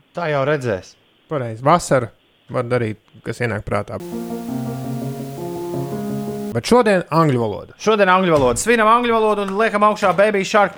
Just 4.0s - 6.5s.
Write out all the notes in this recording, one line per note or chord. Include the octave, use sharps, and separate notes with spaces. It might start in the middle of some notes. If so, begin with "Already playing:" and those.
Already playing: F3
A#3
A#3
C3
A#3
C#3
C#3
C#3
F3
F3
C#3
G#3
C#3
G#3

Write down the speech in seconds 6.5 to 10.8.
Bet šodien angļu valoda. Šodien angļu valoda. Svinam angļu valodu un liekam augšā Baby Shark.